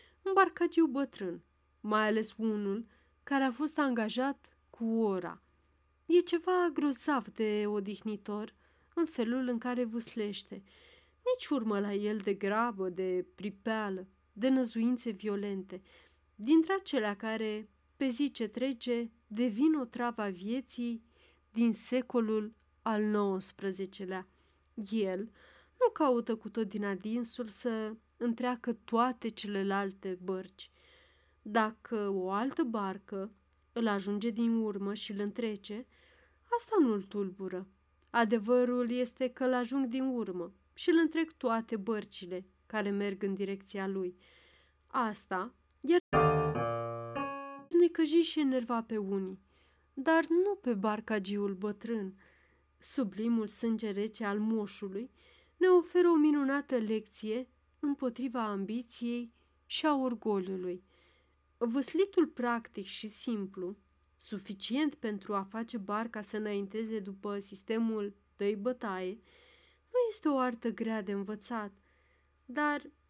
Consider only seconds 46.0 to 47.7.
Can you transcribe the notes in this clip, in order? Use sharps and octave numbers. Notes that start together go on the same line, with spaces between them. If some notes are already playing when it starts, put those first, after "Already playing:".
D#2 D3 D#4 D5 F5 G5
A#2
C#4